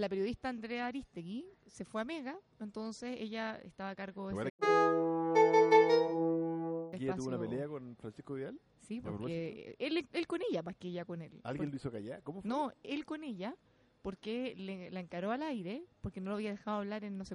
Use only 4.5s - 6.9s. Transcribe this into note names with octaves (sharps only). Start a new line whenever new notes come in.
E3 G#4
A4
A4
A4
A#4
E3